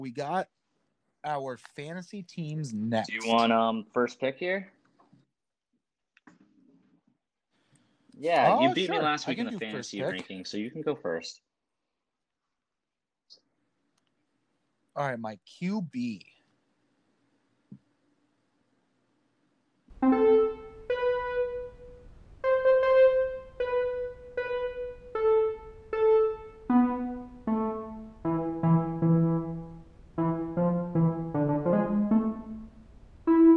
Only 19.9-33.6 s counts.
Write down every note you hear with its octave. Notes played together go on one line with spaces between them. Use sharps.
C4
A4
B4
C5
C5
C5
B4
B4
A4
A4
B3
A3
E3
E3
E3
E3
F3
E3
D3
D3
F3
G#3
A3
E4